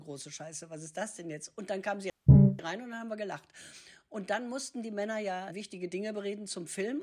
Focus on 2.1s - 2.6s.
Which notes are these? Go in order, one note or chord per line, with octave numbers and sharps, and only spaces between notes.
C#3 G3 G#3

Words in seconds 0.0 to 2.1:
große Scheiße, was ist das denn jetzt? Und dann kam sie